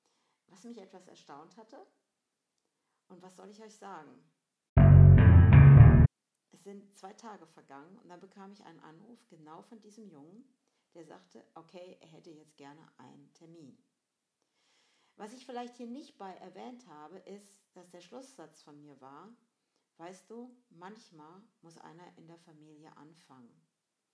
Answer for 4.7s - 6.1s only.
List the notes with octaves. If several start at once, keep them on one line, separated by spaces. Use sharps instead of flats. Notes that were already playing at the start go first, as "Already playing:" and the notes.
F#1 F#2
F2 A2
C#2 A#2 C#3
D#1 A#2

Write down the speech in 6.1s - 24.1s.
Es sind zwei Tage vergangen und dann bekam ich einen Anruf genau von diesem Jungen, der sagte, okay, er hätte jetzt gerne einen Termin. Was ich vielleicht hier nicht bei erwähnt habe, ist, dass der Schlusssatz von mir war, weißt du, manchmal muss einer in der Familie anfangen.